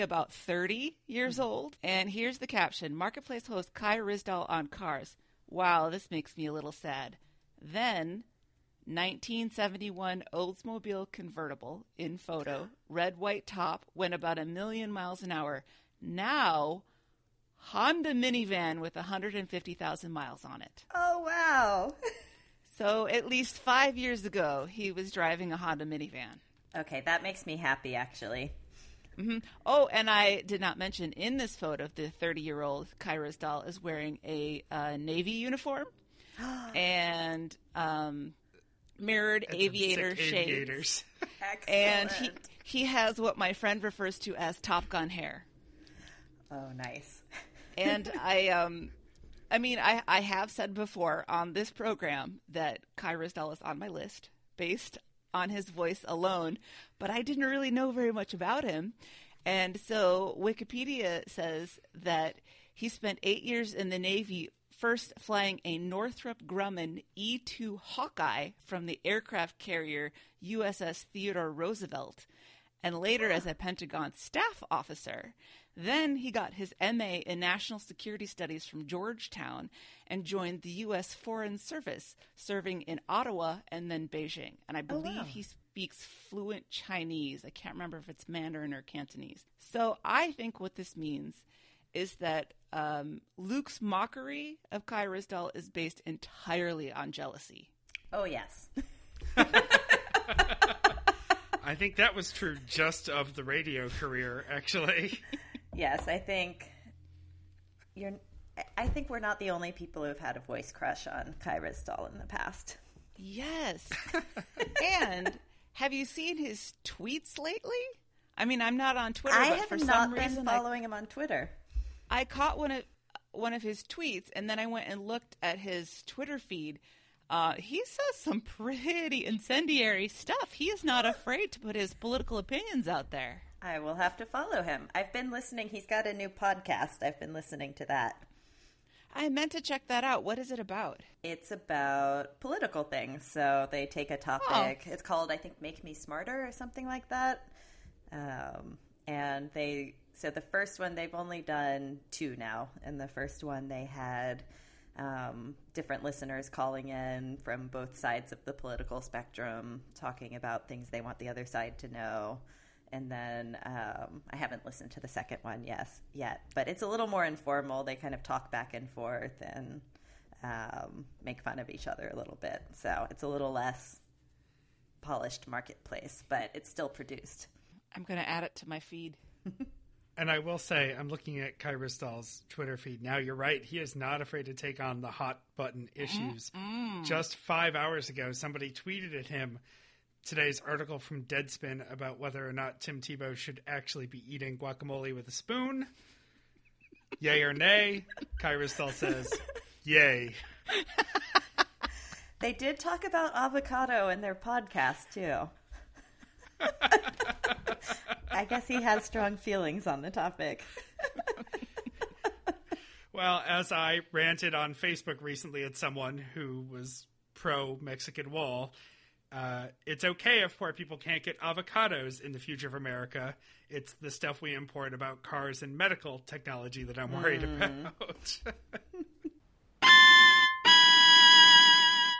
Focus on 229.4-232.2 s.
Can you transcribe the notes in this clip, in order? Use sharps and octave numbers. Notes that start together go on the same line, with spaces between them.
C6 A6
B5 G#6